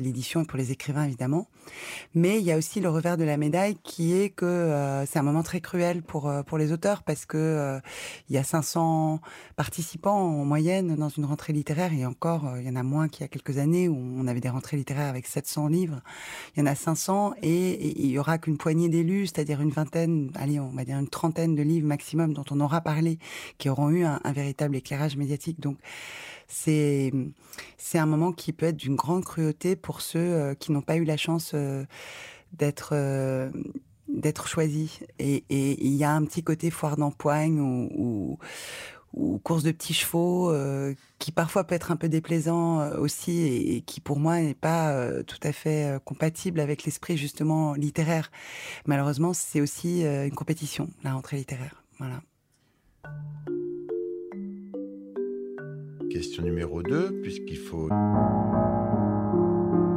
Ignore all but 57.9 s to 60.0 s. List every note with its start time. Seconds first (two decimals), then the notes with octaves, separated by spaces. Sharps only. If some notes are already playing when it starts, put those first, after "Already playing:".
Already playing: G#2
58.13 A#1
58.53 A#1
58.93 G#2
59.33 F3
59.73 F3